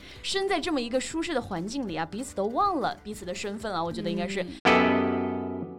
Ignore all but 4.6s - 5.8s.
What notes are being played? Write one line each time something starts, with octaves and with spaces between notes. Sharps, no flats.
F#2 B3 E4 G4 A4 D#5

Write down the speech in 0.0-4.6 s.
身在这么一个舒适的环境里啊，彼此都忘了彼此的身份啊，我觉得应该是